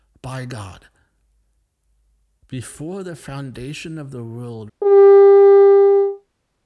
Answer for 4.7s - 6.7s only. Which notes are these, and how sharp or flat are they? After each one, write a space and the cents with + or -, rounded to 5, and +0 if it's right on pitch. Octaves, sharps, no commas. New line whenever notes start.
G4 +25